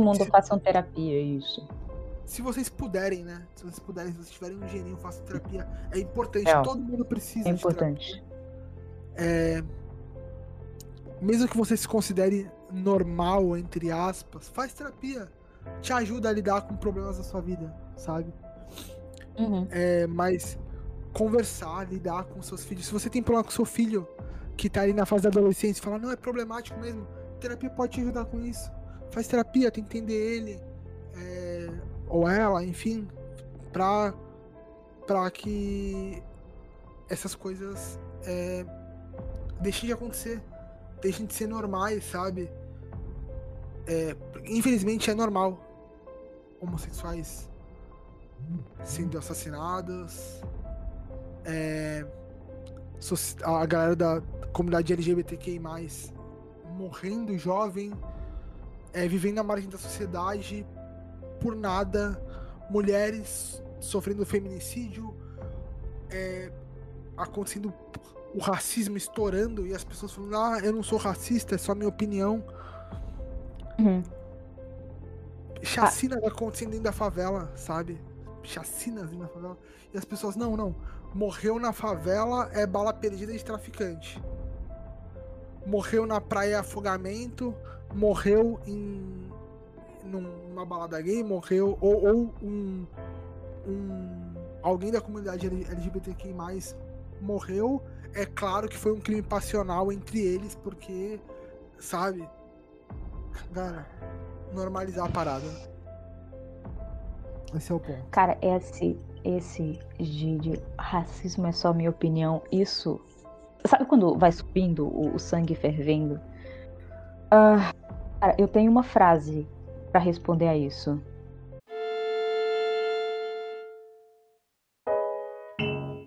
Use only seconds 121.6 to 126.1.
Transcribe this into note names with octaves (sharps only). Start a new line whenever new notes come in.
A4 F5
G#4 B4 C#5 D#5
F#1 C#2 E7 F#7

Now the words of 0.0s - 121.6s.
Todo mundo se... faça terapia, isso se vocês puderem, né? Se vocês puderem, se vocês tiverem um geninho, façam terapia. É importante, é, todo mundo precisa. É importante. É, mesmo que você se considere normal, entre aspas, faz terapia. Te ajuda a lidar com problemas da sua vida, sabe? Uhum. É, mas conversar, lidar com seus filhos. Se você tem problema com seu filho que tá ali na fase da adolescência, falar, não, é problemático mesmo, terapia pode te ajudar com isso. Faz terapia, tenta entender ele. É, ou ela, enfim, pra, pra que essas coisas é, deixem de acontecer, deixem de ser normais, sabe? É, infelizmente é normal homossexuais sendo assassinados, é, a galera da comunidade LGBTQI morrendo jovem, é, vivendo à margem da sociedade por nada, mulheres sofrendo feminicídio, é, acontecendo o racismo estourando e as pessoas falando, ah, eu não sou racista, é só minha opinião. Uhum. Chacinas ah. acontecendo dentro da favela, sabe? Chacinas dentro da favela. E as pessoas, não, não. Morreu na favela é bala perdida de traficante. Morreu na praia é afogamento. Morreu em numa balada gay, morreu, ou, ou um, um, alguém da comunidade LGBTQI morreu, é claro que foi um crime passional entre eles, porque, sabe, cara, normalizar a parada. Esse é o ponto. Cara, esse, esse de, de racismo é só minha opinião, isso. Sabe quando vai subindo o, o sangue fervendo? Uh, cara, eu tenho uma frase para responder a isso.